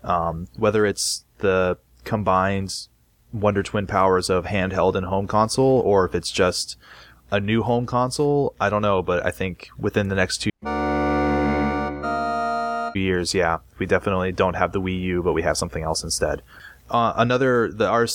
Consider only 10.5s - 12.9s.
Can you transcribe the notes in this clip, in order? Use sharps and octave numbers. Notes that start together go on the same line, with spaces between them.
D2 A#4 D5 F#5
A#3 D#5 F6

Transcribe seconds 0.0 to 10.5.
Um, whether it's the combined Wonder Twin powers of handheld and home console, or if it's just a new home console, I don't know, but I think within the next two